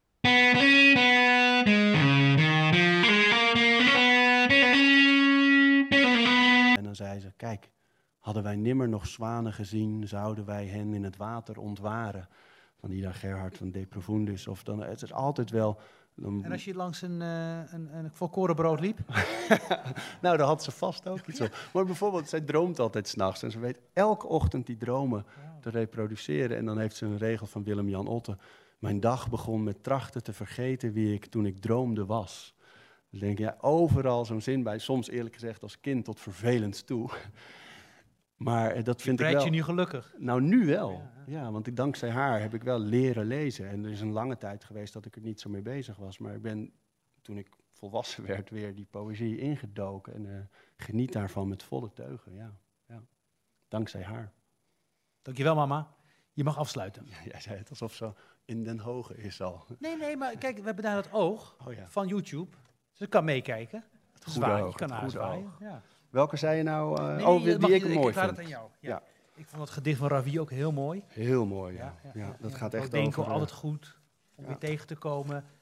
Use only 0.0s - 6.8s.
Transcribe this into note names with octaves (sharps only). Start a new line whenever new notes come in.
B3
B3
C#4
B3
G#3
D#3
C#3
D#3
F3
A#3
G#3
A#3
A#3
B3
C#4
B3
C#4
B3
C#4
C#4
B3
A#3
B3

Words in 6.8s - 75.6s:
En dan zei ze, kijk, hadden wij nimmer nog zwanen gezien, zouden wij hen in het water ontwaren. Van Ida Gerhard van De Profundis. Of dan, het is altijd wel... Dan, En als je langs een, eh een, een volkorenbrood liep? nou, daar had ze vast ook iets op. Maar bijvoorbeeld, zij droomt altijd s'nachts. En ze weet elke ochtend die dromen te reproduceren. En dan heeft ze een regel van Willem-Jan Otte. Mijn dag begon met trachten te vergeten wie ik toen ik droomde was. Dan denk je, ja, overal zo'n zin bij. Soms eerlijk gezegd als kind tot vervelend toe. Maar eh, dat vind ik wel... je nu gelukkig? Nou, nu wel. Ja. Ja, want ik, dankzij haar heb ik wel leren lezen. En er is een lange tijd geweest dat ik er niet zo mee bezig was. Maar ik ben, toen ik volwassen werd, weer die poëzie ingedoken. En eh, geniet daarvan met volle teugen, ja. ja. Dankzij haar. Dankjewel, mama. Je mag afsluiten. Ja, jij zei het alsof zo in den hoge is al. Nee, nee, maar kijk, we hebben daar het oog Oh van YouTube. Dus ik kan meekijken. Oog, je kan aanzwaaien. Ja. Welke zei je nou? eh, Nee, oh, je die ik ik mooi vraag vind. het aan jou. Ja. Ja. Ik vond het gedicht van Ravi ook heel mooi. Heel mooi, ja. ja, dat gaat echt Denken over... eh, altijd goed om ja. weer tegen te komen.